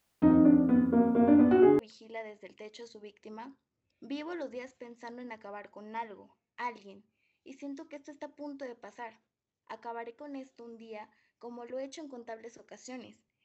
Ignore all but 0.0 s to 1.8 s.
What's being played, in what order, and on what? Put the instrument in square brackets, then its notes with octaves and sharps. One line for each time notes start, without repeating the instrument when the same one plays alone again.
[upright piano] F2 D#3 D#4
D4
B3
A#3
A#3
D4
B3
F#4
D3 G#4